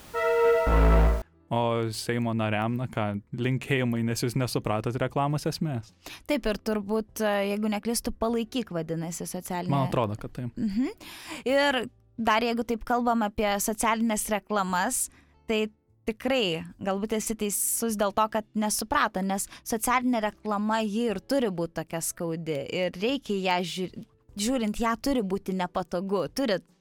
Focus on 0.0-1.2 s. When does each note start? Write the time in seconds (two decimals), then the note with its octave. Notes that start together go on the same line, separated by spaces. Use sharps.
0.13 A#4 E5
0.67 A1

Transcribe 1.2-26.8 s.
O Seimo nariam, na ką, linkėjimai, nes jūs nesupratot reklamos esmės. Taip ir turbūt, e, jeigu neklistų, palaikyk vadinasi socialinė. Man atrodo, kad taip. Mhm. Ir dar jeigu taip kalbam apie socialinės reklamas, tai tikrai galbūt esi teisus dėl to, kad nesuprato, nes socialinė reklama ji ir turi būti tokia skaudi ir reikia ją žiūrėti žiūrint ją turi būti nepatogu, turi